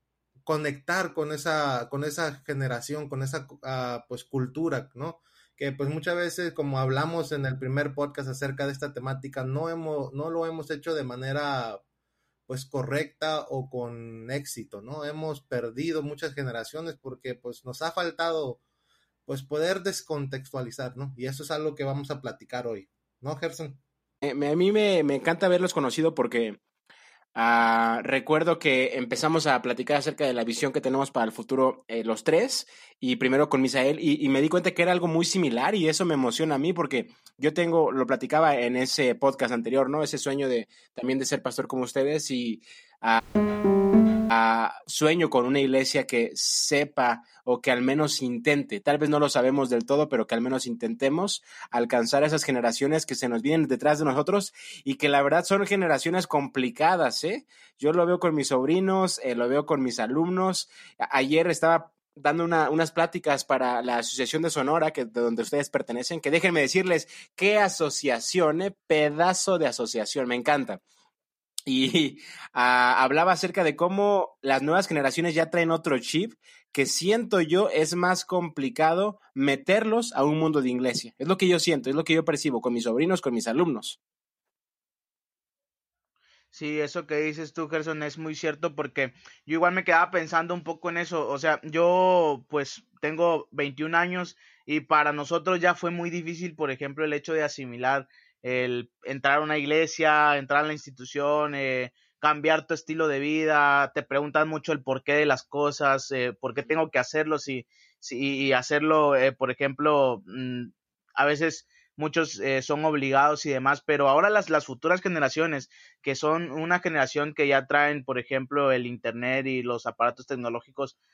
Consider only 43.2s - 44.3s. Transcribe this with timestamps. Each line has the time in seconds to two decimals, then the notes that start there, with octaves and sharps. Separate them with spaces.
43.35 G#3
43.64 G3
43.93 A3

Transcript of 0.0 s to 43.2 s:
conectar con esa, con esa generación, con esa uh, pues cultura, ¿no? que pues muchas veces como hablamos en el primer podcast acerca de esta temática, no, hemos, no lo hemos hecho de manera pues correcta o con éxito, ¿no? Hemos perdido muchas generaciones porque pues nos ha faltado pues poder descontextualizar, ¿no? Y eso es algo que vamos a platicar hoy, ¿no, Gerson? Eh, a mí me, me encanta haberlos conocido porque Uh, recuerdo que empezamos a platicar acerca de la visión que tenemos para el futuro eh, los tres, y primero con Misael, y, y, me di cuenta que era algo muy similar y eso me emociona a mí porque yo tengo, lo platicaba en ese podcast anterior, ¿no? Ese sueño de también de ser pastor como ustedes y